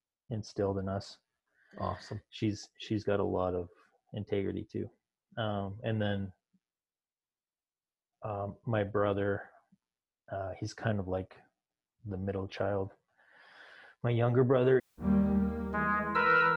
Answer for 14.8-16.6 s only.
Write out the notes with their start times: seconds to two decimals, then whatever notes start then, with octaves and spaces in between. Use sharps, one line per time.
14.99 D#2 G3 A#3
15.34 A#3
15.73 E3 G#3
16.15 A#4 B4 E6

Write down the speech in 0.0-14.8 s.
instilled in us awesome. she's she's got a lot of integrity too um, and then um, my brother uh, he's kind of like the middle child my younger brother